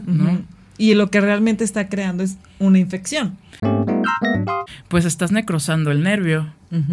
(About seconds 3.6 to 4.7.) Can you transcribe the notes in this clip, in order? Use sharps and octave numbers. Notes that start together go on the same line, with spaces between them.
G#2 A3 A#3 C4 C#4 G4
G3 A3 B3 D#4 F4
A#5 C6 E6 F6 G6
G#3 A#3 B3 E5 A#6
G#2 F#3 D4
G4 F5 C6 D#6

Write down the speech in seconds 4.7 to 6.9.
Pues estás necrosando el nervio.